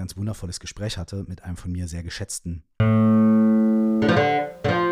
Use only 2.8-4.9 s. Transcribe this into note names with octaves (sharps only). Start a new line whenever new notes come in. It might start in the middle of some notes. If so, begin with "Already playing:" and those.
Already playing: A2
D3
F3
D3
D3
F3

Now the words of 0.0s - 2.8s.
ganz wundervolles Gespräch hatte mit einem von mir sehr geschätzten